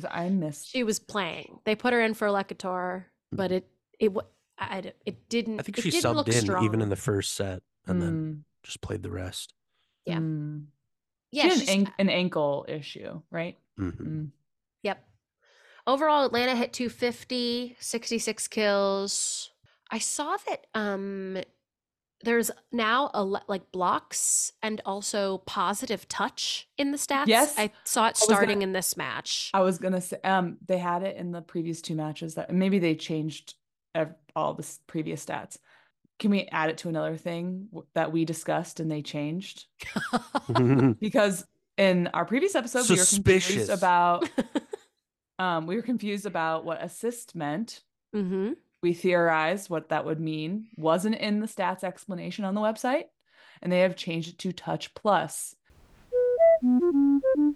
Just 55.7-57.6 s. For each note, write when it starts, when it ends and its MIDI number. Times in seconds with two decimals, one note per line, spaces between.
56.13 56.35 71
56.39 56.55 76
56.62 56.78 59
56.81 56.92 65
56.93 57.17 61
57.23 57.35 72
57.36 57.48 62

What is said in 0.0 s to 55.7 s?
I missed. she was playing. They put her in for Leketor, but it it I, I- it didn't. I think it she didn't look subbed in even in the first set and then Mm, just played the rest. Yeah. mm. yeah. she had an, an, an ankle issue, right? Mhm. Mm. Yep. Overall, Atlanta hit 250, 66 kills. I saw that um there's now a like blocks and also positive touch in the stats. Yes. I saw it was gonna- starting in this match. I was gonna say, um, they had it in the previous two matches. That maybe they changed ev- all the s- previous stats. Can we add it to another thing w- that we discussed and they changed? Because in our previous episode, we were Suspicious. confused about um, we were confused about what assist meant. mm-hmm. We theorized what that would mean wasn't in the stats explanation on the website and they have changed it to touch plus